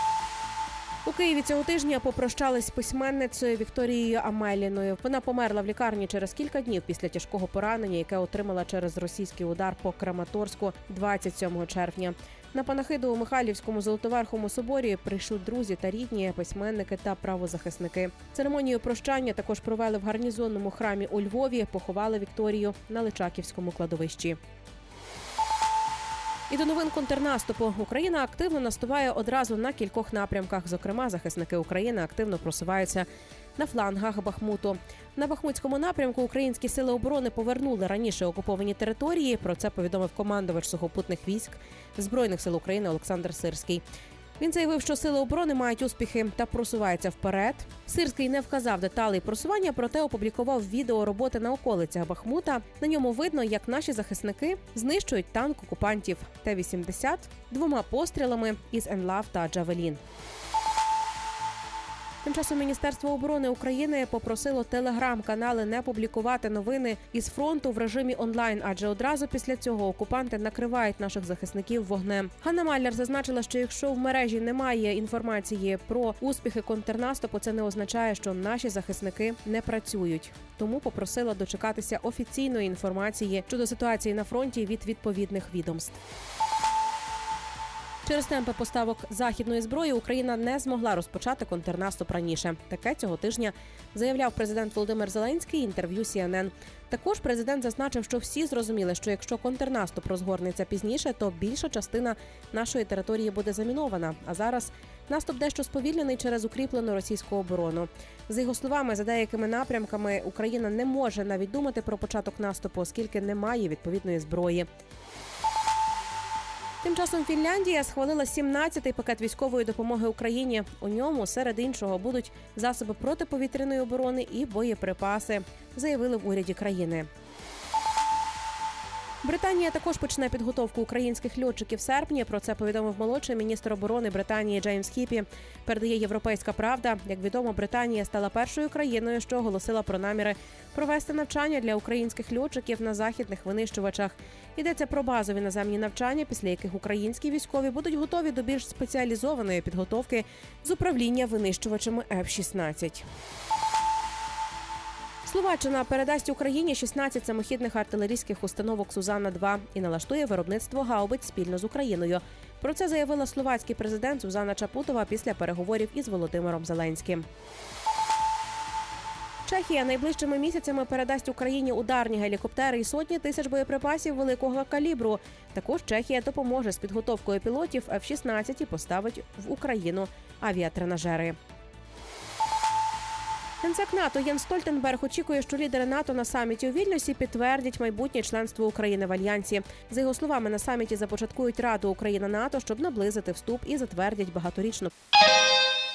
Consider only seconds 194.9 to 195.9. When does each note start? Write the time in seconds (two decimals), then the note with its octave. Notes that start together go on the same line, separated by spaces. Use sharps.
195.15 G#5
195.21 D#5
195.28 C5